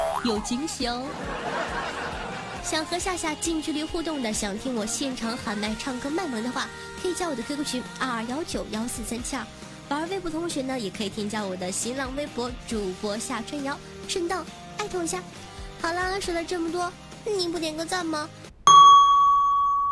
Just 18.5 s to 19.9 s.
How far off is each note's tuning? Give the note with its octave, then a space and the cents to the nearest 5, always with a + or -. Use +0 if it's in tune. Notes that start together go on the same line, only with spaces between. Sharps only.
C#6 +30